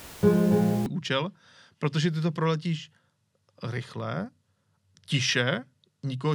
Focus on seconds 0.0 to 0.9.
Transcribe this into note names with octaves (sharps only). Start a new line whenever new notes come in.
F3 G#3
A#2 G#3